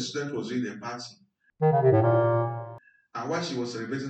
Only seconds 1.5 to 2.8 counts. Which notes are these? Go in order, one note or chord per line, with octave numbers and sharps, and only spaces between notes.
D#3
C#3
C3
A2
A#2